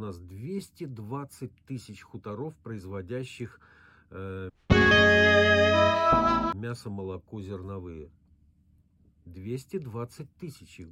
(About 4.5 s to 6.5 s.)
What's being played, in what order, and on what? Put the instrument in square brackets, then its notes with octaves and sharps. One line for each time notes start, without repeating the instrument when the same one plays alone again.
[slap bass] F#2 A3 C#4 [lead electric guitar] F#4 [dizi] G#4
[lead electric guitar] D#5
[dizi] E4
[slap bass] A1 E3 B3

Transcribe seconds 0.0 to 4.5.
нас 220 тысяч хуторов, производящих э,